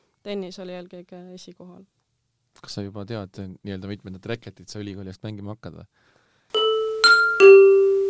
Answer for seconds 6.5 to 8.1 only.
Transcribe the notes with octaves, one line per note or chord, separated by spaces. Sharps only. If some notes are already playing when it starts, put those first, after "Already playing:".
A4
F6
G4